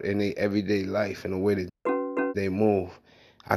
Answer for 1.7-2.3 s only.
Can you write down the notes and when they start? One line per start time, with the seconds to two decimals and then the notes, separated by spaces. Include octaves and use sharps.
1.85 C#4 F#4 B4
2.17 C#4 F#4 B4